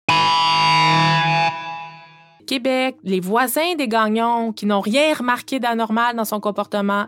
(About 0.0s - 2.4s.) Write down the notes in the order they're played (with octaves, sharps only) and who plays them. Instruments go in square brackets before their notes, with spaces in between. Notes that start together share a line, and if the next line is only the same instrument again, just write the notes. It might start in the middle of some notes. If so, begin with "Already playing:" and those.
[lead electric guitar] G#5 B5